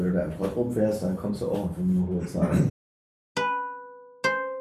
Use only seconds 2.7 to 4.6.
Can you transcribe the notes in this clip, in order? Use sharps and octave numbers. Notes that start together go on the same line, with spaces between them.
B4
C5